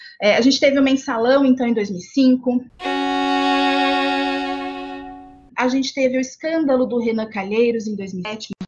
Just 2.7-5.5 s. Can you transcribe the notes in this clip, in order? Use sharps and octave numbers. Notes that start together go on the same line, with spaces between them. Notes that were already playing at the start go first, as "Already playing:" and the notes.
C#4 F#4